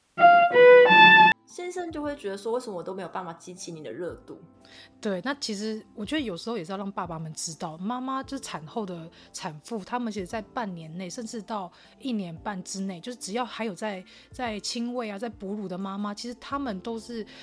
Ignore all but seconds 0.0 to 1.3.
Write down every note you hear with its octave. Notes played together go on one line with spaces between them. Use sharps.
F5
B4
A5